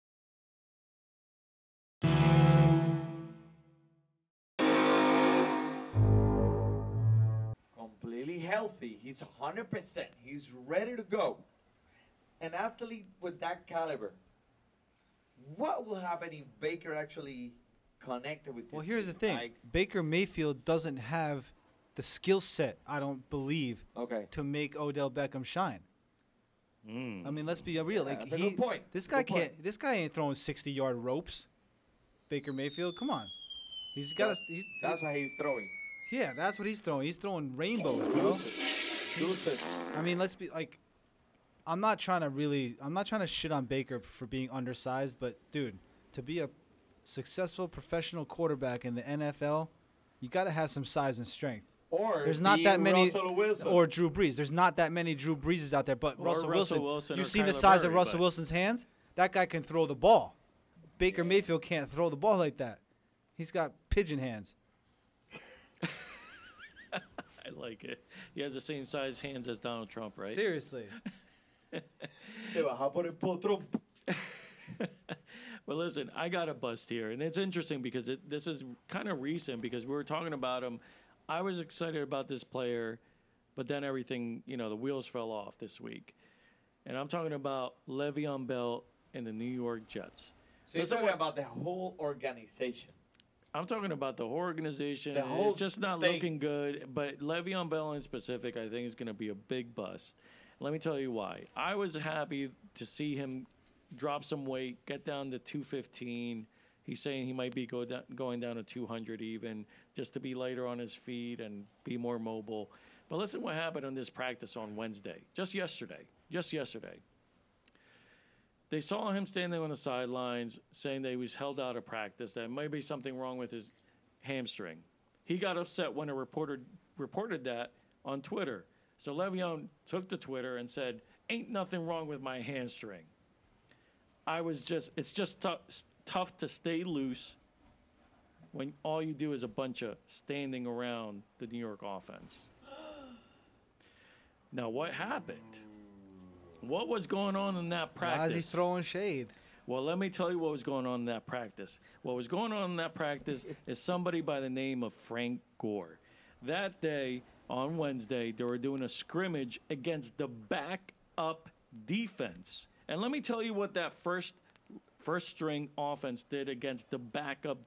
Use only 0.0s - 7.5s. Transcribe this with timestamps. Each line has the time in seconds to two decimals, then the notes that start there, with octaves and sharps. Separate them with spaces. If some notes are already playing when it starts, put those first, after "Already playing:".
2.04 D2 E3
4.60 D#3 C4
5.93 G#1
6.89 A2